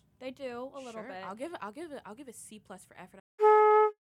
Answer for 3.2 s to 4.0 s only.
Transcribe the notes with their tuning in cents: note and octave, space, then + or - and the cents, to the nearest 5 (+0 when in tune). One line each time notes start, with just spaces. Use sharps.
G#4 +45